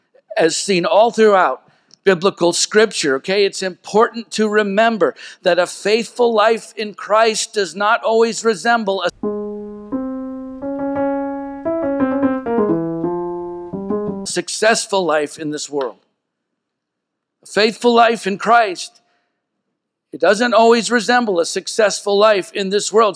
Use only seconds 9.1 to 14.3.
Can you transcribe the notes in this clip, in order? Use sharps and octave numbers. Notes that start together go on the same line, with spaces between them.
G#3
C4
C#4
C#4
C#4
E4
C#4
C4
C#4
C4
A#3
G#3
E3
F3
G3
G#3
G3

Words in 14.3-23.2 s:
successful life in this world. A faithful life in Christ, it doesn't always resemble a successful life in this world.